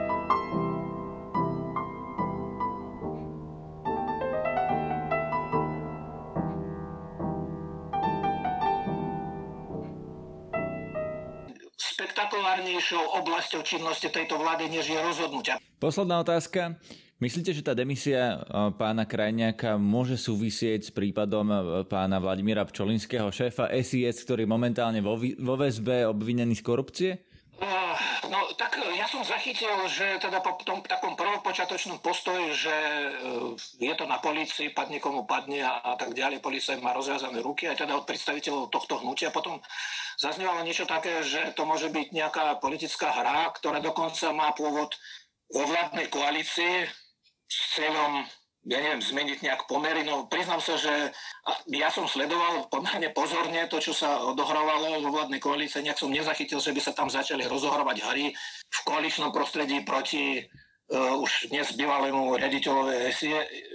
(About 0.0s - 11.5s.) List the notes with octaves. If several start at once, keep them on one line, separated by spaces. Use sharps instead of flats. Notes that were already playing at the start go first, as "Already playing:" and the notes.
Already playing: E2 C3 E3 G3 D#5 E5
B5
C6
E2 C3 E3 G3
E2 C3 E3 G3 B5
C6
E2 C3 E3 G3 B5
B5
D#2 D#3 A3
D#2 D#3 A3 A5
G5
A5
C5
D#5
E5
F#5
D#2 D#3 A3 G5
F#5
E5
B5
D#2 D#3 A3 B5
E2 D#3 G3
E2 D#3 G3
G5
E2 D#3 G3 A5
G5
F#5
A5
G5
E2 D#3 G3
F#2 D#3 A3
F#2 D#3 A3 E5
D#5